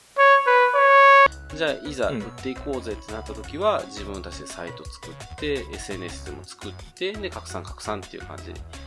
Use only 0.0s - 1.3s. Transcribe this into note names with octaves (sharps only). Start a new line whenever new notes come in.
C#5
B4
C#5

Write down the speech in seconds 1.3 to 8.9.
じゃあいざうん売っていこうぜってなった時は、自分たちでサイト作って、SNS でも作って、で、拡散拡散っていう感じに